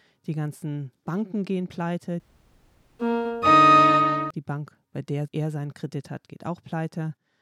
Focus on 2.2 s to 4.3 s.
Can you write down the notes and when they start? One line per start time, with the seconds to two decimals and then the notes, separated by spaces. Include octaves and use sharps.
3.01 A#3
3.43 D3 D#4 D#6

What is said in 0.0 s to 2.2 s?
Die ganzen Banken gehen pleite.